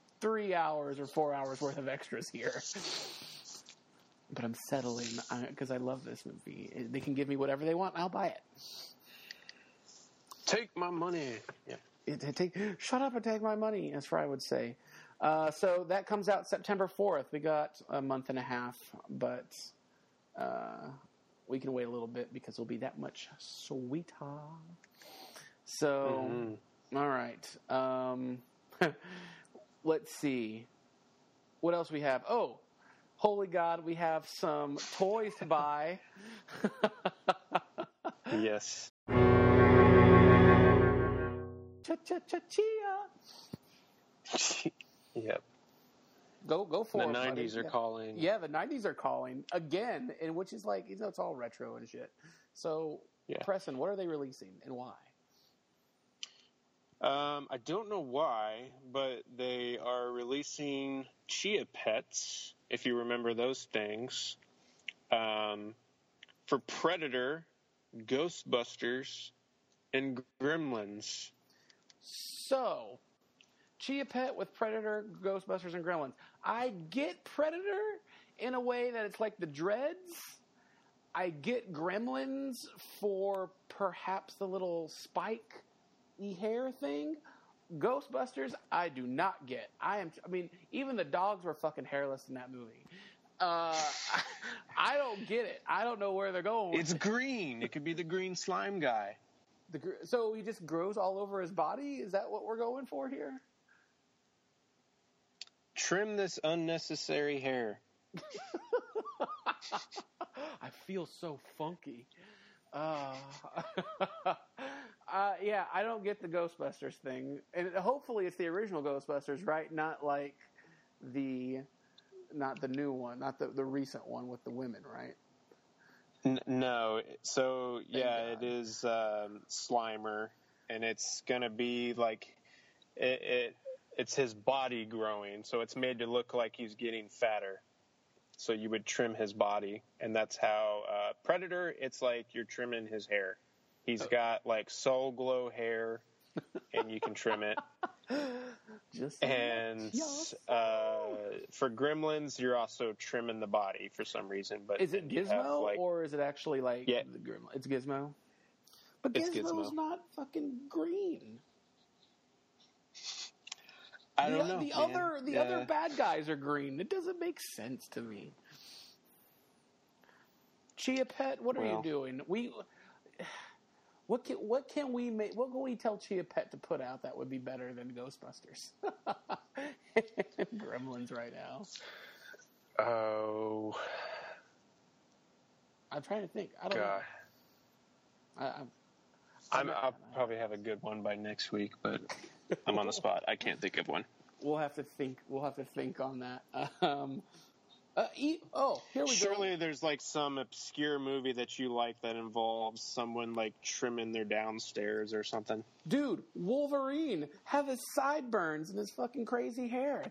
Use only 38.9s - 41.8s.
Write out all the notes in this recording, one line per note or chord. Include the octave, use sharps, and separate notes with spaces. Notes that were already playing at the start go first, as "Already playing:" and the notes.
A#1 F#2 B2 D#3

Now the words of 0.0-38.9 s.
three hours or four hours worth of extras here. But I'm settling because I love this movie. They can give me whatever they want, I'll buy it. Take my money. Yeah. It- it take, shut up and take my money, as Fry would say. Uh, so that comes out September 4th. We got a month and a half, but uh, we can wait a little bit because it'll be that much sweeter. So, all right. Um, let's see. What else we have? Oh, holy God, we have some toys to buy. Yes.